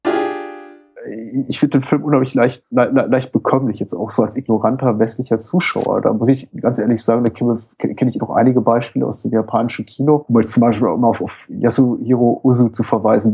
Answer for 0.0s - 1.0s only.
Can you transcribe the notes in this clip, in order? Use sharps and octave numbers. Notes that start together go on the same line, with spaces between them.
D4 F4 G4 G#4